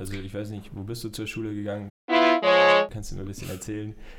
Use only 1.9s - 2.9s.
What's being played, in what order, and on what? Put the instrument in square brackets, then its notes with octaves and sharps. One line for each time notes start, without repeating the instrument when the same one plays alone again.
[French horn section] B3 E4 F4
F3 G#3 C#5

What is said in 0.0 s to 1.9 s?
Also ich weiß nicht, wo bist du zur Schule gegangen?